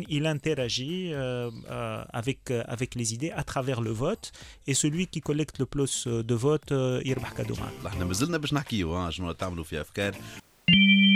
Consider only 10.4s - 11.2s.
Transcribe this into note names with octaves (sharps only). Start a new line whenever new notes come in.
F3
G3